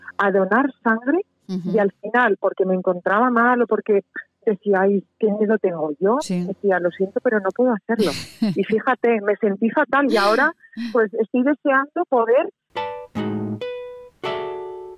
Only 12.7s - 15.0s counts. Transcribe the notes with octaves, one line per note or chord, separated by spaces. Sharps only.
B4 D5 A5
A2 G#3 D#4 F#4
B4
F#4 G#4 A4 D5 E5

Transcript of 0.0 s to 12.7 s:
a donar sangre y al final, porque me encontraba mal o porque decía, ay, qué miedo tengo yo, decía, lo siento, pero no puedo hacerlo. y fíjate, me sentí fatal y ahora pues estoy deseando poder